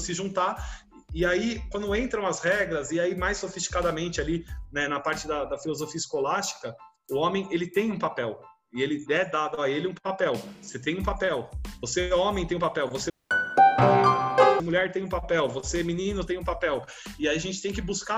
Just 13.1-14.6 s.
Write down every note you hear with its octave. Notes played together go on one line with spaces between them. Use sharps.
F#6
G5
C2 G3
C6 D6
G4 G#4 C5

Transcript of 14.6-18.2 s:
mulher tem um papel. Você menino tem um papel. E aí a gente tem que buscar